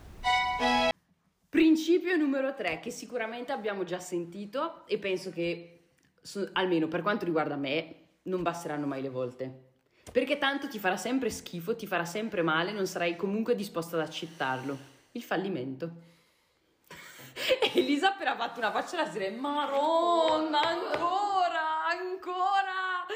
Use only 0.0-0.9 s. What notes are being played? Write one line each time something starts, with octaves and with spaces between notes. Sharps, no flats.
F#5 B5
B3 E5 G#5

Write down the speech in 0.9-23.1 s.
Principio numero 3 che sicuramente abbiamo già sentito e penso che almeno per quanto riguarda me non basteranno mai le volte. Perché tanto ti farà sempre schifo, ti farà sempre male, non sarai comunque disposto ad accettarlo. Il fallimento. Elisa ha appena fatto una faccia da dire Maronna, ancora, ancora